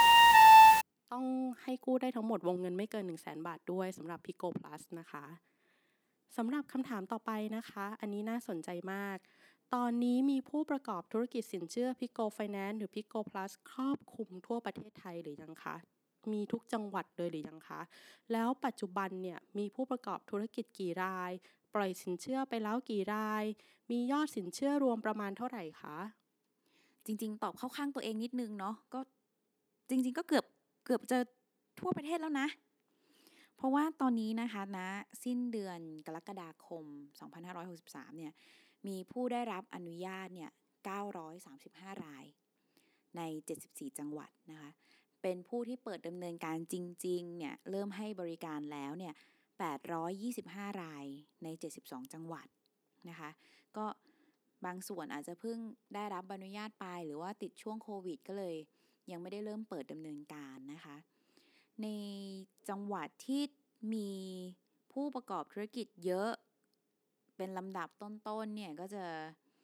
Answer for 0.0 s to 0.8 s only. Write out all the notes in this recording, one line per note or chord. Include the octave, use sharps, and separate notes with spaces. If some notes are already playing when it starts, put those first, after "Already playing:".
Already playing: A#5
A5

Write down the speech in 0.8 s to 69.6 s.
ต้อง ให้กู้ได้ทั้งหมดวงเงินไม่เกิน 1 0 0 0 0แสนบาทด้วยสำหรับ Pico Plus นะคะ สำหรับคำถามต่อไปนะคะ อันนี้น่าสนใจมาก ตอนนี้มีผู้ประกอบธุรกิจสินเชื่อ Pico Finance หรือ Pico Plus ครอบคลุมทั่วประเทศไทยหรือยังคะ มีทุกจังหวัดเลยหรือยังคะแล้วปัจจุบันเนี่ยมีผู้ประกอบธุรกิจกี่รายปล่อยสินเชื่อไปแล้วกี่รายมียอดสินเชื่อรวมประมาณเท่าไหร่คะจริง ๆ ตอบเข้าข้างตัวเองนิดนึงเนาะ ก็จริง ๆ ก็เกือบเกือบจะทั่วประเทศแล้วนะเพราะว่าตอนนี้นะคะนะสิ้นเดือนกรกฎาคม 2563 เนี่ย มีผู้ได้รับอนุญาตเนี่ย 935 ราย ใน 74 จังหวัดนะคะ เป็นผู้ที่เปิดดำเนินการจริงๆ เนี่ย เริ่มให้บริการแล้วเนี่ย 825 ราย ใน 72 จังหวัด นะคะก็บางส่วนอาจจะเพิ่งได้รับอนุญาตไปหรือว่าติดช่วงโควิดก็เลยยังไม่ได้เริ่มเปิดดำเนินการนะคะในจังหวัดที่มีผู้ประกอบธุรกิจเยอะเป็นลำดับต้นๆเนี่ยก็จะ